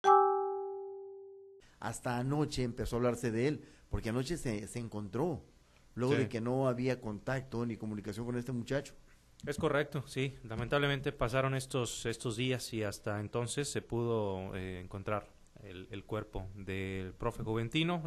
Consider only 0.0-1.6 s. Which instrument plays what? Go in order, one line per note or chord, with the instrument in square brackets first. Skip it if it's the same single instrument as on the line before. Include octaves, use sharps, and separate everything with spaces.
[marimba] G4 G5 G#5 D6 E6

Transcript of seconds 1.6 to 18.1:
hasta anoche empezó a hablarse de él? Porque anoche se, se encontró, luego de que no había contacto ni comunicación con este muchacho. Es correcto, sí. Lamentablemente pasaron estos, estos días y hasta entonces se pudo eh, encontrar el, el, cuerpo del profe Juventino.